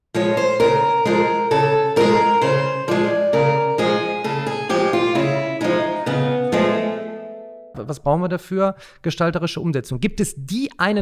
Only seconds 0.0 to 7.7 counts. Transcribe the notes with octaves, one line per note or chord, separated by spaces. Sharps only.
F3 G#3 C#5
C5
C#3 A#4
F3 G#3 A#4
C#3 A4
F3 G#3 A#4
C#3 C5
F3 G#3 D5
C#3 A#4
F3 G#3 G#4
C#3 A4
G#4
F3 G#3 G4
F4
C#3 E4
F3 G#3 D#4
C#3 B3
F3 G#3 A3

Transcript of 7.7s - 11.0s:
was brauchen wir dafür? Gestalterische Umsetzung. Gibt es die eine